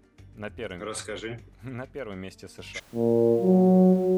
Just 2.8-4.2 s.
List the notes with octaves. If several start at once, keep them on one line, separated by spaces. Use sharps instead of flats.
A#2
F#3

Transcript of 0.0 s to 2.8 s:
На первом. Расскажи. На первом месте США.